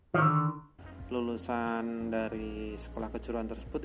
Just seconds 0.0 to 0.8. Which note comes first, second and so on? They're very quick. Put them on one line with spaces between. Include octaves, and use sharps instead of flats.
F3 D#3 D3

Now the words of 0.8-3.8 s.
lulusan dari sekolah kejuruan tersebut